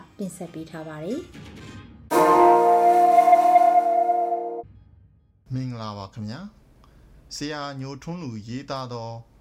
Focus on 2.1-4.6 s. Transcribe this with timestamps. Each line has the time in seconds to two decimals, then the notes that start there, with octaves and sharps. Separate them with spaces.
2.11 F3 A#3 D#4 F5